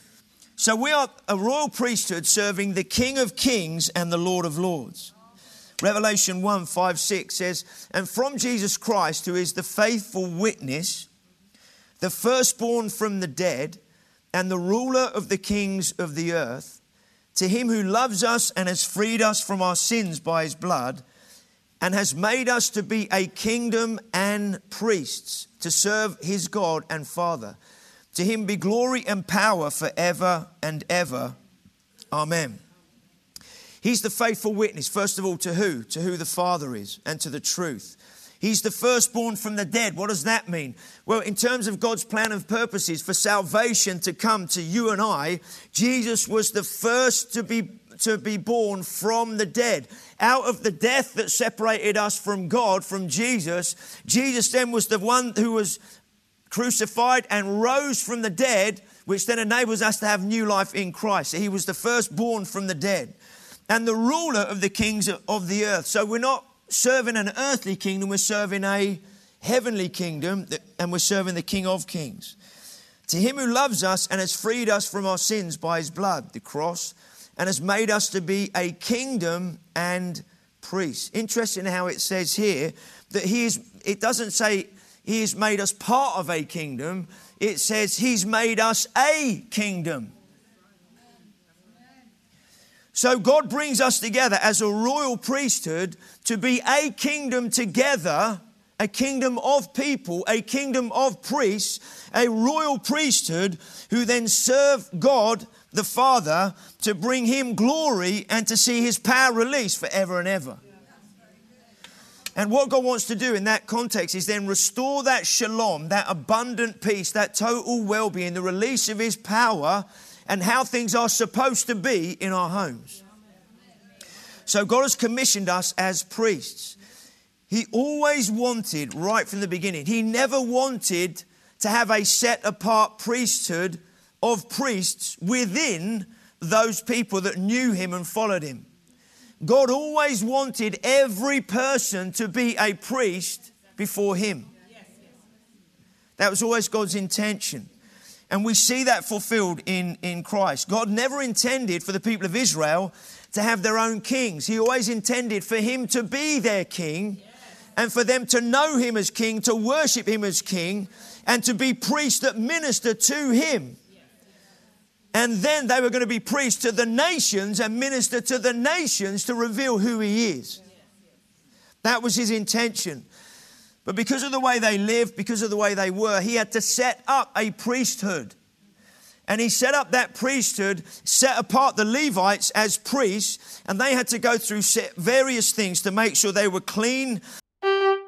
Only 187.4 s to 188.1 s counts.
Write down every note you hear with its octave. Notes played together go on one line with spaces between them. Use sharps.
G4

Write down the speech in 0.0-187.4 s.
So we are a royal priesthood serving the King of Kings and the Lord of Lords. Revelation 1 5 6 says, And from Jesus Christ, who is the faithful witness, the firstborn from the dead, and the ruler of the kings of the earth, to him who loves us and has freed us from our sins by his blood, and has made us to be a kingdom and priests to serve his God and Father. To him be glory and power forever and ever. Amen. He's the faithful witness, first of all, to who? To who the Father is and to the truth. He's the firstborn from the dead. What does that mean? Well, in terms of God's plan of purposes for salvation to come to you and I, Jesus was the first to be to be born from the dead. Out of the death that separated us from God, from Jesus, Jesus then was the one who was crucified and rose from the dead, which then enables us to have new life in Christ. He was the firstborn from the dead and the ruler of the kings of the earth. So we're not serving an earthly kingdom, we're serving a heavenly kingdom, and we're serving the King of kings. To him who loves us and has freed us from our sins by his blood, the cross, and has made us to be a kingdom and priests. Interesting how it says here that he is, it doesn't say he has made us part of a kingdom. It says He's made us a kingdom. So God brings us together as a royal priesthood to be a kingdom together, a kingdom of people, a kingdom of priests, a royal priesthood who then serve God the Father to bring Him glory and to see His power released forever and ever. And what God wants to do in that context is then restore that shalom, that abundant peace, that total well being, the release of His power, and how things are supposed to be in our homes. So God has commissioned us as priests. He always wanted, right from the beginning, He never wanted to have a set apart priesthood of priests within those people that knew him and followed him. God always wanted every person to be a priest before him. That was always God's intention. And we see that fulfilled in, in Christ. God never intended for the people of Israel to have their own kings. He always intended for him to be their king and for them to know him as king, to worship him as king, and to be priests that minister to him. And then they were going to be priests to the nations and minister to the nations to reveal who he is. That was his intention. But because of the way they lived, because of the way they were, he had to set up a priesthood. And he set up that priesthood, set apart the Levites as priests, and they had to go through various things to make sure they were clean